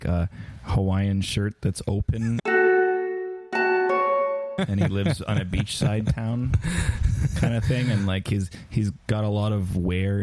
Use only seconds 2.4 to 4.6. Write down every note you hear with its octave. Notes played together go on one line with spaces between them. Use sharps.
F#4 A4
F#4 A5
C#5